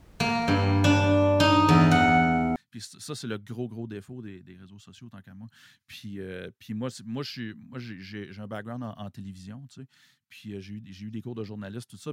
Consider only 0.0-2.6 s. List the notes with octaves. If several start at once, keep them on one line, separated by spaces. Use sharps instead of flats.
A#3
G2
D4
D#4
E2
F#5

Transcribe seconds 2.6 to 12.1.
Puis ça, c'est le gros, gros défaut des, réseaux sociaux, tant qu'à moi. Puis, euh, puis moi, moi, j'ai, un background en, télévision, tu sais. Puis euh, j'ai, eu, j'ai eu des cours de journaliste, tout ça.